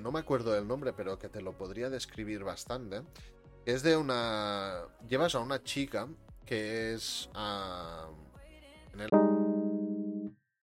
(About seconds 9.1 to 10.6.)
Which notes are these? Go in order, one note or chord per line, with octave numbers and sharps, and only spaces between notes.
G3 G#3 D#4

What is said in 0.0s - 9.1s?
no me acuerdo del nombre, pero que te lo podría describir bastante. Es de una. Llevas a una chica que es. En